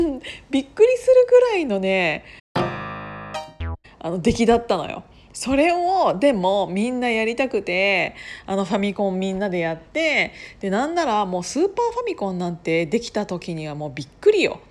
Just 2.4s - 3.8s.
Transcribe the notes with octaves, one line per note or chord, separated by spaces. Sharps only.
G#1 C3 F3 F#3 D#4 D6
D#5 G5 A#5
E2